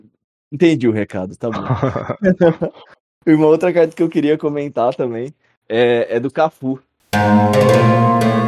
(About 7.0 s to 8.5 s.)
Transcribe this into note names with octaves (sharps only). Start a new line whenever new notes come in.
G#2
C3
B2
A2
A#2
A2